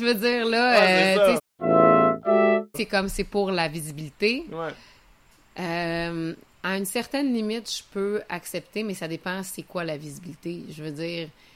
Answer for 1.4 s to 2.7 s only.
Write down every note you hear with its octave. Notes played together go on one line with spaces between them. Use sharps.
A1 E2 F4 E5
G#3 F#4 G4 A4 D5 E5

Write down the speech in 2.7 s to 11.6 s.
c'est comme, c'est pour la visibilité. Ouais. Euh, à une certaine limite, je peux accepter, mais ça dépend c'est quoi la visibilité? Je veux dire,